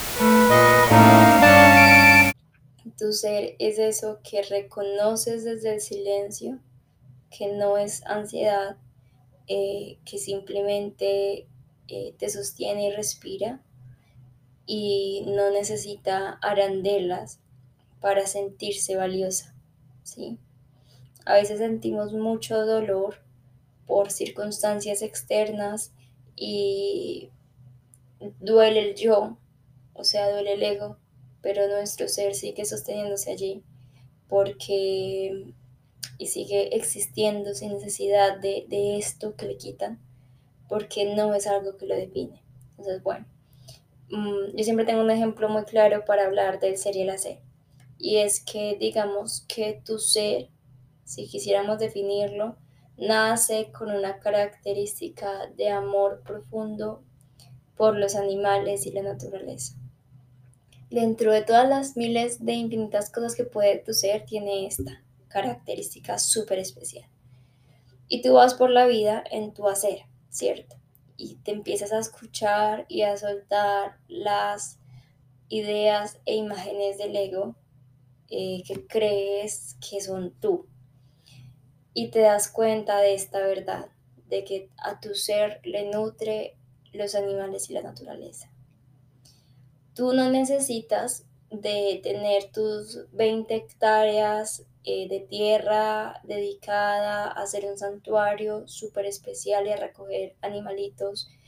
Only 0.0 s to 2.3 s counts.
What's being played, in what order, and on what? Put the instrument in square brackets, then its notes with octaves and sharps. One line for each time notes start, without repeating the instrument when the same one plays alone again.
[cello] A3 [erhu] B4
[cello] A#2 [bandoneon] D#5
[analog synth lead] A2 [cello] A#3 C#4 [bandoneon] D#4 [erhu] F5
[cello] G2 C#4 [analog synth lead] D4 [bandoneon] A5
[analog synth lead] D7